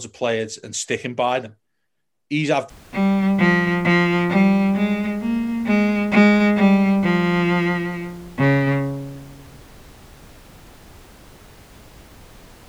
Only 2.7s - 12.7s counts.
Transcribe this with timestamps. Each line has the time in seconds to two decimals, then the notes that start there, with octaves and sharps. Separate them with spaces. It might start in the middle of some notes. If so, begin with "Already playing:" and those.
2.93 G3
3.38 F3
3.84 F3
4.30 G3
4.75 G#3
5.20 A#3
5.66 G#3
6.11 G#3
6.57 G3
7.02 F3
8.38 C#3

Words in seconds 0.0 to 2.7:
the players and sticking by them. He's had